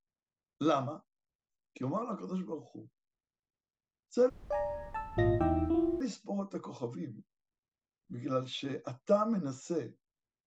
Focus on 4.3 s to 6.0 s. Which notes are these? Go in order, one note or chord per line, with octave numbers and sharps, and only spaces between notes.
D5 G#5 A#5
A5 E6
G#1 A#2 F4 D#5 A#6
E2 D#4 E4 G5 D6 E6
E4 F4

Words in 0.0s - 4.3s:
למה? כי אומר לקדוש ברוך הוא, רוצה